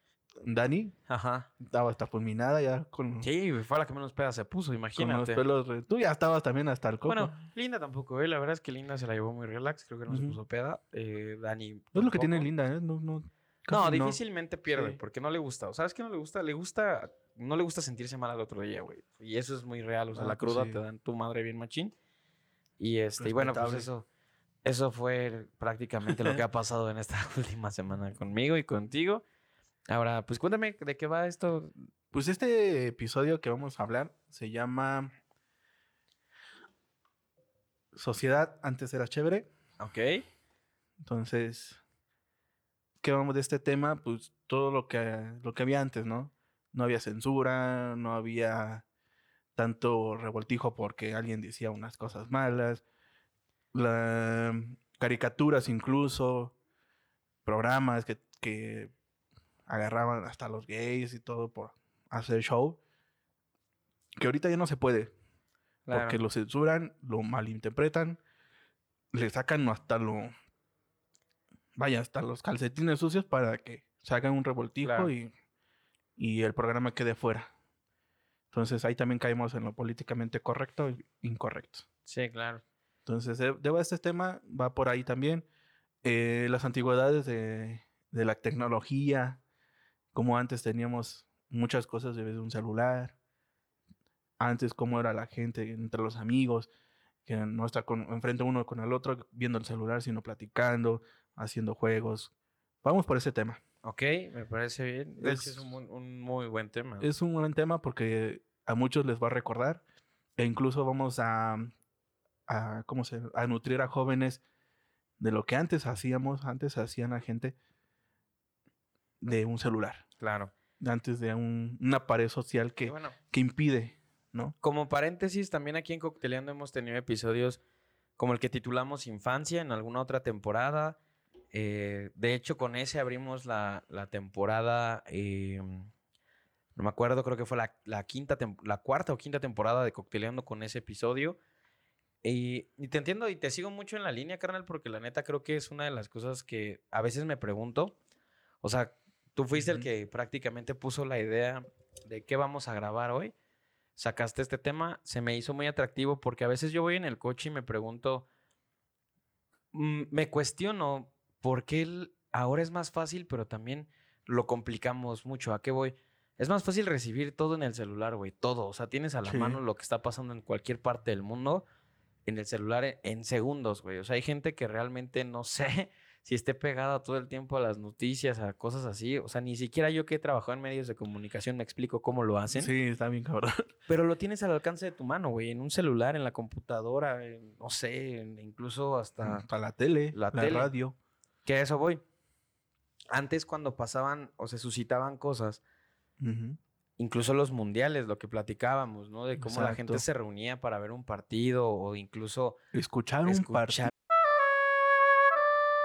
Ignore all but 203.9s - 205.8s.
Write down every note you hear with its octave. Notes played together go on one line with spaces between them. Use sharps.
E5
D5
C#5
E5
D5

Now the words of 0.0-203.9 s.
Dani Ajá. estaba hasta fulminada ya con, Sí, fue la que menos peda se puso, con los imagínate. pelos. re- Tú ya estabas también hasta el coco. Bueno, Linda tampoco, ¿eh? La verdad es que Linda se la llevó muy relax. Creo que no se puso peda. Eh, Dani. No es lo que tiene linda, ¿eh? No, no, No, difícilmente pierde Sí. porque no le gusta. ¿O sabes qué no le gusta? Le gusta, no le gusta sentirse mal al otro día, güey. Y eso es muy real. O sea, Ah, la pues cruda sí. te dan tu madre bien machín. Y este, y bueno, pues eso, eso fue prácticamente lo que ha pasado en esta última semana conmigo y contigo. Ahora, pues cuéntame de qué va esto. Pues este episodio que vamos a hablar se llama Sociedad antes era chévere. Ok. Entonces, ¿qué vamos de este tema? Pues todo lo que, lo que había antes, ¿no? No había censura, no había tanto revoltijo porque alguien decía unas cosas malas, la, caricaturas incluso, programas que, que agarraban hasta los gays y todo por hacer show, que ahorita ya no se puede, Claro. porque lo censuran, lo malinterpretan, le sacan hasta lo. Vaya, hasta los calcetines sucios para que se hagan un revoltijo Claro. y, y el programa quede fuera. Entonces ahí también caemos en lo políticamente correcto e incorrecto. Sí, claro. Entonces, de, de este tema va por ahí también. Eh, las antigüedades de, de la tecnología, como antes teníamos muchas cosas desde un celular. Antes, cómo era la gente entre los amigos, que no está con, enfrente uno con el otro viendo el celular, sino platicando, haciendo juegos. Vamos por ese tema. Ok, me parece bien. Es- es un, un muy buen tema. Es un buen tema porque a muchos les va a recordar e incluso vamos a, a, ¿cómo se, a nutrir a jóvenes de lo que antes hacíamos, antes hacían la gente de un celular, Claro. antes de un- una pared social que, bueno, que impide, ¿no? Como paréntesis, también aquí en Cocteleando hemos tenido episodios como el que titulamos Infancia en alguna otra temporada. Eh, de hecho, con ese abrimos la, la temporada, eh, no me acuerdo, creo que fue la, la quinta, la cuarta o quinta temporada de Cocteleando con ese episodio. Y, y te entiendo y te sigo mucho en la línea, carnal, porque la neta creo que es una de las cosas que a veces me pregunto. O sea, tú fuiste el que prácticamente puso la idea de qué vamos a grabar hoy sacaste este tema, se me hizo muy atractivo porque a veces yo voy en el coche y me pregunto, mm, me cuestiono por qué el- ahora es más fácil, pero también lo complicamos mucho. ¿A qué voy? Es más fácil recibir todo en el celular, güey, todo. O sea, tienes a la Sí. mano lo que está pasando en cualquier parte del mundo en el celular en, en segundos, güey. O sea, hay gente que realmente no sé si esté pegado todo el tiempo a las noticias, a cosas así. O sea, ni siquiera yo que he trabajado en medios de comunicación me explico cómo lo hacen. Sí, está bien cabrón. Pero lo tienes al alcance de tu mano, güey. En un celular, en la computadora, en- no sé, en- incluso hasta... Hasta la tele, La la, tele. radio. Que a eso voy. Antes cuando pasaban o se suscitaban cosas, Ujú. Incluso los mundiales, lo que platicábamos, ¿no? De cómo la gente se reunía para ver un partido o incluso Escuchar un escuchar